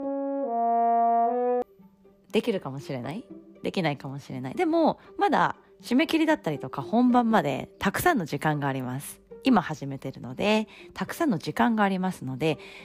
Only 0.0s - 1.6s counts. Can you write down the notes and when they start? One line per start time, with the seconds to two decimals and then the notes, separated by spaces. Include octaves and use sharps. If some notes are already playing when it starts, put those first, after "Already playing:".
Already playing: C#4
0.44 A#3
1.27 B3